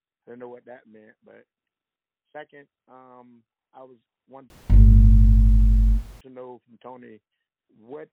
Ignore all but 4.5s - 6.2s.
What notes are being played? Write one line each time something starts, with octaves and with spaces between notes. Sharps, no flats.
G1 A2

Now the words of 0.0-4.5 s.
I don't know what that meant. But second, um, I was wanting